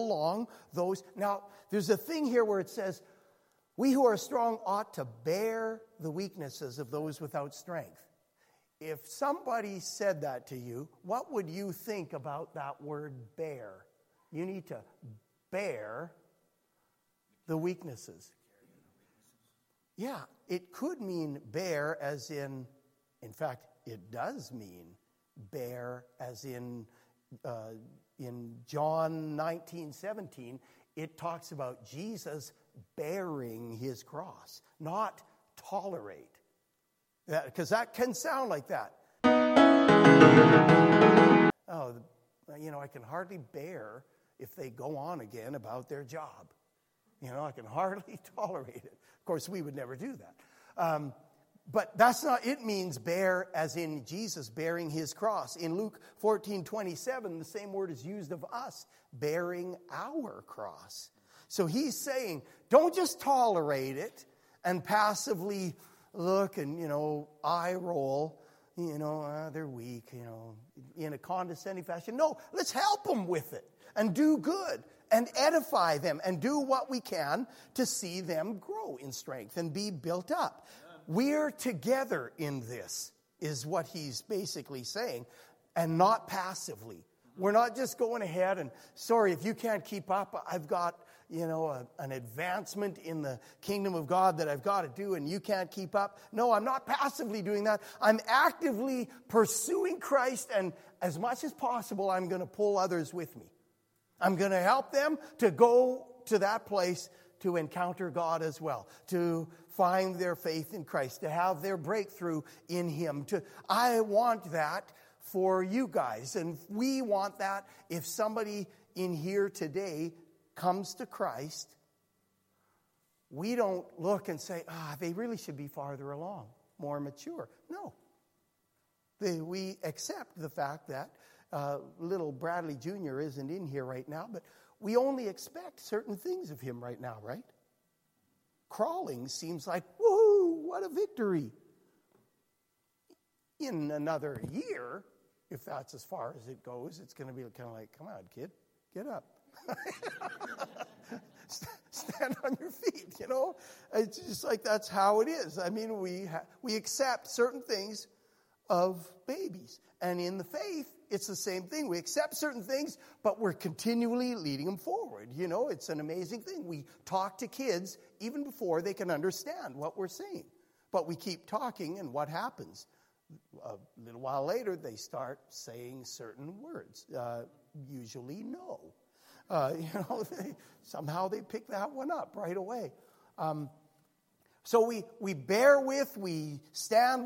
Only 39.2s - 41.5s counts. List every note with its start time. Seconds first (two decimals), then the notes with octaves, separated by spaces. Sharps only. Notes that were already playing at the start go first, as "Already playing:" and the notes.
39.24 B3 D#4
39.56 C#4 E4
39.88 E3 G#3
40.04 C#3 E3
40.20 B2 D#3
40.37 B2 D#3
40.52 D#3 F#3
40.68 E3 G#3
40.92 G#3
41.01 F#3 A3
41.17 E3 G#3
41.31 B3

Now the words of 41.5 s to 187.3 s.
Oh, you know, I can hardly bear if they go on again about their job. You know, I can hardly tolerate it. Of course, we would never do that. Um, but that's not, it means bear as in Jesus bearing his cross. In Luke 14, 27, the same word is used of us, bearing our cross. So he's saying, don't just tolerate it and passively look and, you know, eye roll, you know, uh, they're weak, you know, in a condescending fashion. No, let's help them with it and do good and edify them and do what we can to see them grow in strength and be built up. We're together in this, is what he's basically saying, and not passively. We're not just going ahead and, sorry, if you can't keep up, I've got, you know, a, an advancement in the kingdom of God that I've got to do and you can't keep up. No, I'm not passively doing that. I'm actively pursuing Christ and as much as possible, I'm going to pull others with me. I'm going to help them to go to that place to encounter God as well, to find their faith in Christ, to have their breakthrough in Him. To, I want that for you guys. And we want that if somebody in here today comes to Christ, we don't look and say, ah, they really should be farther along, more mature. No. They, we accept the fact that uh, little Bradley Jr. isn't in here right now, but we only expect certain things of him right now, right? Crawling seems like, woohoo, what a victory. In another year, if that's as far as it goes, it's going to be kind of like, come on, kid, get up. Stand on your feet, you know? It's just like that's how it is. I mean, we, ha- we accept certain things of babies. And in the faith, it's the same thing. We accept certain things, but we're continually leading them forward. You know, it's an amazing thing. We talk to kids even before they can understand what we're saying. But we keep talking, and what happens? A little while later, they start saying certain words, uh, usually no. Uh, you know, they, somehow they pick that one up right away. Um, so we, we bear with, we stand